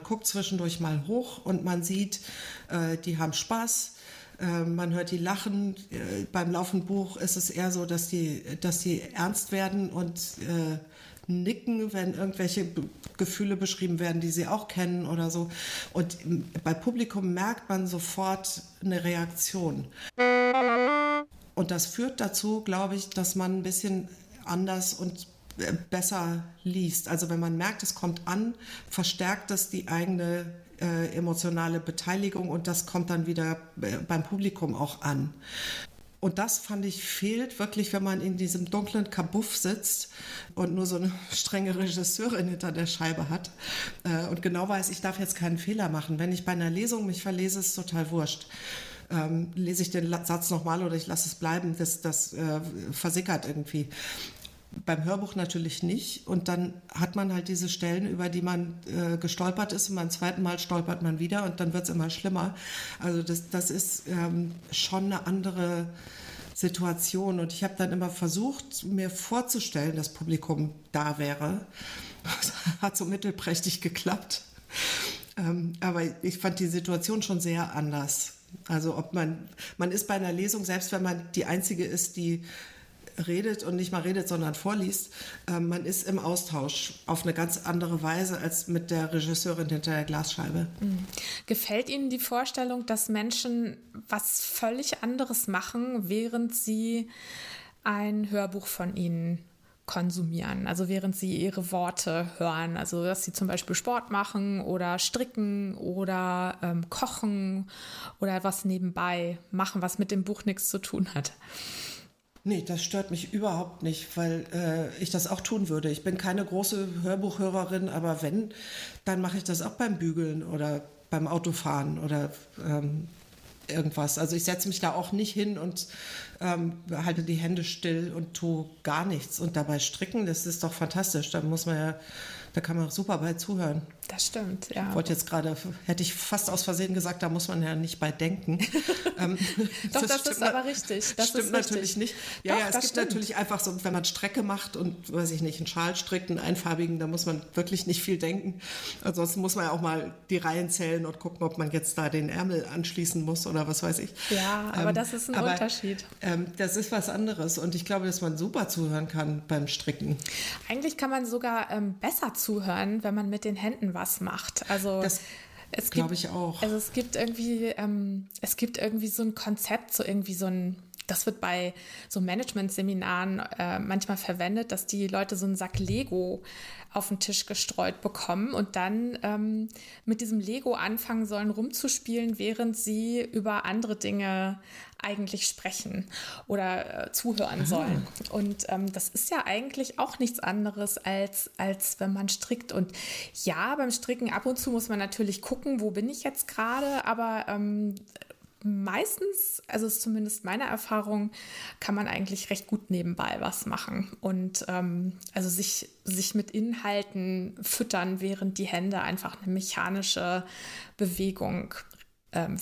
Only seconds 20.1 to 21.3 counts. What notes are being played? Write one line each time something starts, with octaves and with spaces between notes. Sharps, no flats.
B3
C4
B3
A#3
B3
D4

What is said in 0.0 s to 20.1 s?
guckt zwischendurch mal hoch und man sieht, äh, die haben Spaß. Äh, man hört die lachen. Äh, beim laufenden Buch ist es eher so, dass die, dass die ernst werden und äh, nicken, wenn irgendwelche Gefühle beschrieben werden, die sie auch kennen oder so. Und bei Publikum merkt man sofort eine Reaktion.